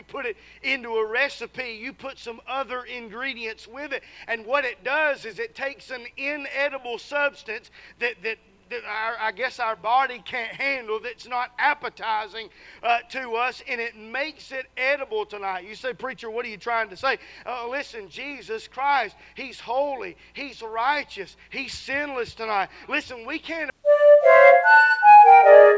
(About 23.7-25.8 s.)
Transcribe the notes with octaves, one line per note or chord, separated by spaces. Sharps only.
D5
C5 C#5 E5 F5
A5 F#6
G#5
A#4 G5
G#4 A#4 D5 D#5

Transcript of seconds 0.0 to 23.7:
put it into a recipe, you put some other ingredients with it, and what it does is it takes an inedible substance that, that that our, I guess our body can't handle that's not appetizing uh, to us, and it makes it edible tonight. You say, Preacher, what are you trying to say? Uh, listen, Jesus Christ, He's holy, He's righteous, He's sinless tonight. Listen, we can't